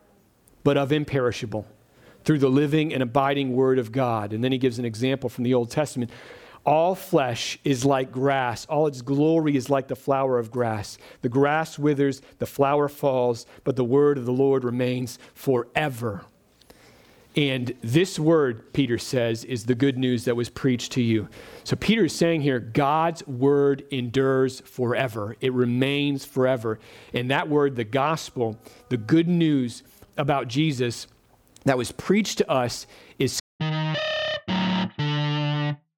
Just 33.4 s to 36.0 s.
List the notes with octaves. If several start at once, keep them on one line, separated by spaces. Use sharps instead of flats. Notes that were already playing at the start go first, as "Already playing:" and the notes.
D#3
D5 D#5
A2 F#3
D3